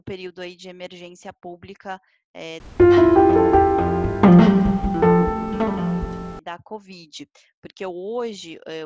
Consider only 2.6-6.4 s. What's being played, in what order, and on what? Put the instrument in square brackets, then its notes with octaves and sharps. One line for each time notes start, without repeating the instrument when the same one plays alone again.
[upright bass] G2 [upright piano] F4
[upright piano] E4
[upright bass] E2
[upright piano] G4
[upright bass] F2
[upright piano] A4
[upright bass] E2 [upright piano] G4
[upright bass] F2
G2
G3
F3
A3
G3
G3
G3
E3
[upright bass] F3 [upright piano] A4
[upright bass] A3
G3
A3
G3
F3
F3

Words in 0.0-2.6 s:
período aí de emergência pública é,